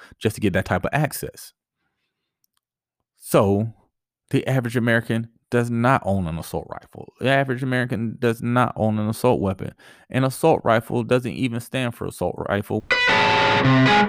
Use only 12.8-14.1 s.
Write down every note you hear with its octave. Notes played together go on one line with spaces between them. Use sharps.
B4
C#4 G#4 B4 A5
C3
G#3 G#4 B4